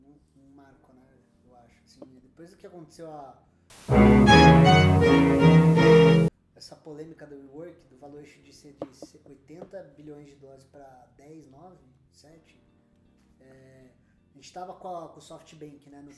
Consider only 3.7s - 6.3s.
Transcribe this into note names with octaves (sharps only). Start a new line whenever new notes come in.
C#2 B2
D#2 C#3 E3 G#5
F#2 D#3 F#5
E2 C#3 E3 A#4
E2 D#3 A#4
C#2 C#3 E3 A#4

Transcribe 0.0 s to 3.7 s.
um, marco, né? Eu acho. Assim, depois do que aconteceu a,